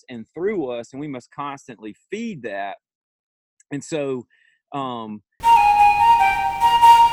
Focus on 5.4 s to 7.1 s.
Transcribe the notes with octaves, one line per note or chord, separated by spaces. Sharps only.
A#5
G#5
G#5
A#5
G5
A#5
A#5